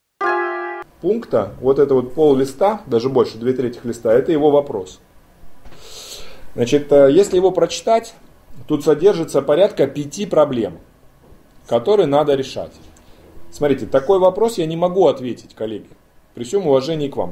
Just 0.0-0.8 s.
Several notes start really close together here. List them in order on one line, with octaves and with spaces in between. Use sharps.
G4 F4 G#5 E5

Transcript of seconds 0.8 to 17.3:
пункта, вот это вот пол листа, даже больше, две трети листа, это его вопрос. Значит, э, если его прочитать, тут содержится порядка пяти проблем, которые надо решать. Смотрите, такой вопрос я не могу ответить, коллеги, при всем уважении к вам.